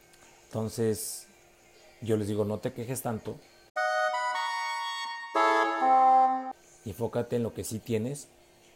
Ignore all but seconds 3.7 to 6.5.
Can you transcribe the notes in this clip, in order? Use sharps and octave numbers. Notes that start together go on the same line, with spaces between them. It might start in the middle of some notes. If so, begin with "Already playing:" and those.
D#5 F#5
B5
A#5 C#6
E4 G#4 A4 C#5
C4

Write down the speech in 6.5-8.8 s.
enfócate en lo que sí tienes